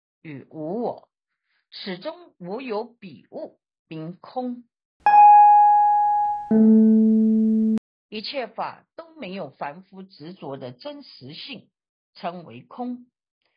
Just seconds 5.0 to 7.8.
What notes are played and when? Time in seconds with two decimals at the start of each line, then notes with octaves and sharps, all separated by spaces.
5.06 G#5
6.51 A3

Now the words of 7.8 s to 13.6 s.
一切法都没有凡夫执着的真实性，称为空。